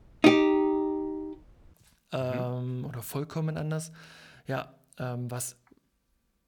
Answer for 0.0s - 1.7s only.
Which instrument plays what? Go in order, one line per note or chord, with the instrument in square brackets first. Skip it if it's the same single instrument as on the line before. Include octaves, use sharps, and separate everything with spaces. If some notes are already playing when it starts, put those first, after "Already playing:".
[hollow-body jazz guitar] D#4 G4